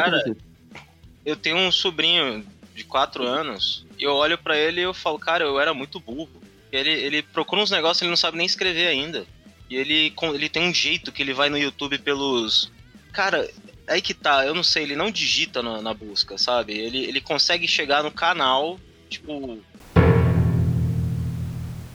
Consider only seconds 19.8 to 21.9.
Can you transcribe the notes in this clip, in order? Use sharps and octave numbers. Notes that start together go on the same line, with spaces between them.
E1 F2 A2 C3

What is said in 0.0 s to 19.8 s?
Cara. Eu tenho um sobrinho de 4 anos e eu olho pra ele e eu falo, cara, eu era muito burro. Ele, ele procura uns negócios ele não sabe nem escrever ainda. E ele, ele tem um jeito que ele vai no YouTube pelos. Cara, aí que tá, eu não sei, ele não digita na, na busca, sabe? Ele, ele consegue chegar no canal, tipo,